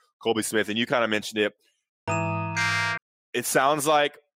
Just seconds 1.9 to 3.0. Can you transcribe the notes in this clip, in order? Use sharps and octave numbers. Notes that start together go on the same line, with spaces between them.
G#2 E3 A#5 D#6 D#7 E7
A#3 G6 C7 D7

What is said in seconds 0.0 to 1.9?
Colby Smith. And you kind of mentioned it.